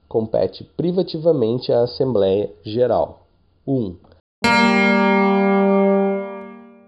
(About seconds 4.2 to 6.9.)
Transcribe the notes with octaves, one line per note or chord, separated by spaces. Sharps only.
G3 A#3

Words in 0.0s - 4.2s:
Compete privativamente à Assembleia Geral: 1.